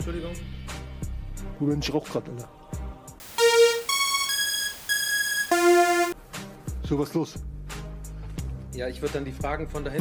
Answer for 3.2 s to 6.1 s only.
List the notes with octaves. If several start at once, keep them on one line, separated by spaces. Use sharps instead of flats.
A#4
C#6
G#6
G#6
F4